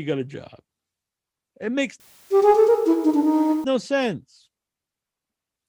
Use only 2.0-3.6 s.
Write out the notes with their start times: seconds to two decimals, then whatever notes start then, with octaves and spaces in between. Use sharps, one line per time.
2.31 G4
2.43 G#4
2.55 A4
2.67 A#4
2.86 E4
3.04 D#4
3.14 D4
3.23 D#4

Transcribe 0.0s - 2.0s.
got a job." It makes